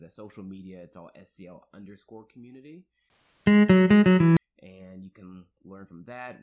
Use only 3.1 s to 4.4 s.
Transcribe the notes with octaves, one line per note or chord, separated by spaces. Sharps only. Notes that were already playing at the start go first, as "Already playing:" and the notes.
G#3
F#3
G#3
F#3
E3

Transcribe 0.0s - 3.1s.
The social media it's all scl underscore community.